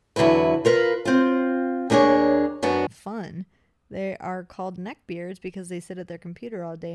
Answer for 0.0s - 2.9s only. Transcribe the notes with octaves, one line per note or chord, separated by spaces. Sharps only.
E2 D3 F#3 E4 B4
F4 A#4 B4 F5
C4 F4
D#2 A#3 D4 G#4 C#5
F#2 B3 D4 F#4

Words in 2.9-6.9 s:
fun. They are called neckbeards because they sit at their computer all day